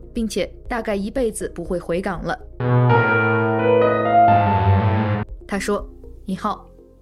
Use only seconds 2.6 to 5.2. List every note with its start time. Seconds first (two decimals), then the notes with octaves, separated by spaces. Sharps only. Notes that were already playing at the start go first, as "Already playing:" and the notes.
Already playing: B2 G#4
2.90 A2 A#4
3.59 B4
3.81 D#5
4.05 F5
4.28 G#2 A5
4.46 G2
4.55 F#2
4.63 G2
4.80 A2
4.97 G#2